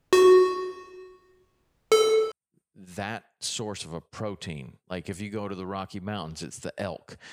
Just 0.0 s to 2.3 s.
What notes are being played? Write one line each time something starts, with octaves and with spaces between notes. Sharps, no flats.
F#4
A4